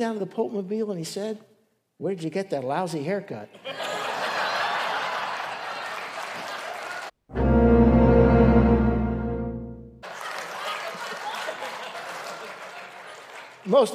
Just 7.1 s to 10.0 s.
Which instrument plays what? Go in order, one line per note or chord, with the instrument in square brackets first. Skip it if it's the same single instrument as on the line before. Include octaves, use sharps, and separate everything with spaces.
[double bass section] C2 B2 F3 A3 A#3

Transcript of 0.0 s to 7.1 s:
out of the Pope mobile and he said, where did you get that lousy haircut?